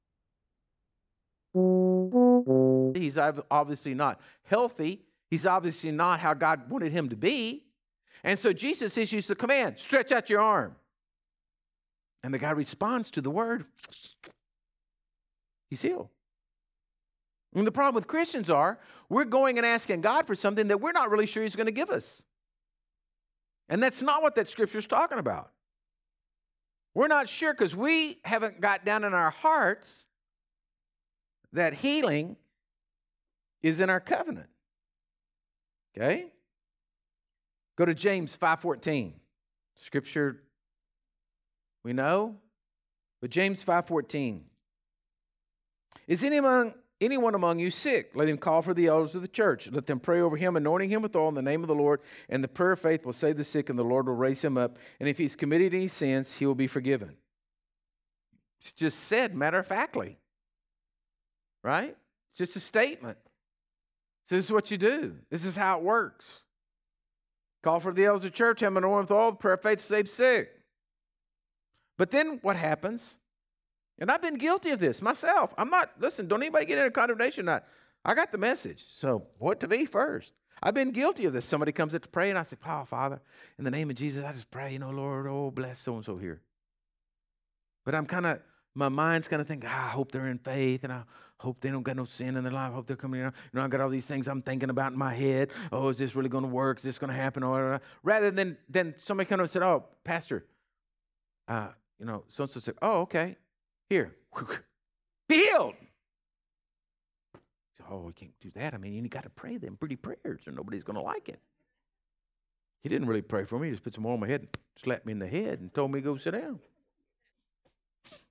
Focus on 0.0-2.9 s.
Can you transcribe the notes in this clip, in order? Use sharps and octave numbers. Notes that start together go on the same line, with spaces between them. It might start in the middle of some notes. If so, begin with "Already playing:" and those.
F#3
B3
C3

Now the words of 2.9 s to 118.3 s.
He's obviously not healthy. He's obviously not how God wanted him to be. And so Jesus issues the command stretch out your arm. And the guy responds to the word. He's healed. And the problem with Christians are we're going and asking God for something that we're not really sure He's going to give us. And that's not what that scripture is talking about. We're not sure because we haven't got down in our hearts that healing is in our covenant. Okay? Go to James 5:14. Scripture we know, but James 5:14. Is anyone anyone among you sick, let him call for the elders of the church. Let them pray over him, anointing him with oil in the name of the Lord. And the prayer of faith will save the sick, and the Lord will raise him up. And if he's committed any sins, he will be forgiven. It's just said matter of factly. Right? It's just a statement. So this is what you do. This is how it works. Call for the elders of church, have an oil with all, prayer faith save sick. But then what happens? And I've been guilty of this myself. I'm not, listen, don't anybody get into condemnation. I, I got the message. So what to be first? I've been guilty of this. Somebody comes up to pray, and I say, Oh, Father, in the name of Jesus, I just pray, you know, Lord, oh, bless so and so here. But I'm kind of, my mind's kind of thinking, ah, I hope they're in faith, and I hope they don't got no sin in their life. I hope they're coming in. You know, I got all these things I'm thinking about in my head. Oh, is this really going to work? Is this going to happen? Or rather than then somebody kind of said, Oh, Pastor, uh, you know, so and so said, Oh, okay, here, be healed. Oh, we can't do that. I mean, you got to pray them pretty prayers, or nobody's going to like it. He didn't really pray for me. He just put some oil on my head, and slapped me in the head, and told me to go sit down.